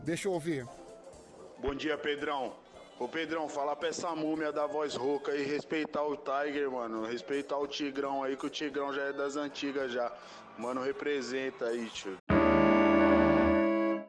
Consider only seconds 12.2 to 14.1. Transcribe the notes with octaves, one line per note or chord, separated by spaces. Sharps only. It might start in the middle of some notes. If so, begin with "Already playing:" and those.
D#2 G#3 C#4 D4 E4 C#5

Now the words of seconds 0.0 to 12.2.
Deixa eu ouvir. Bom dia, Pedrão. Ô, Pedrão, fala pra essa múmia da voz rouca aí, respeitar o Tiger, mano. Respeitar o Tigrão aí, que o Tigrão já é das antigas já. Mano, representa aí, tio.